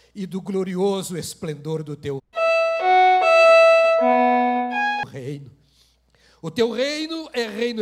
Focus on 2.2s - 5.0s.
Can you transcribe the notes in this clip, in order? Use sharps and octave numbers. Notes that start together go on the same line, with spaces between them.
E5
F#4
E5
B3
G#5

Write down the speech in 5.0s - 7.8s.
reino. O teu reino é reino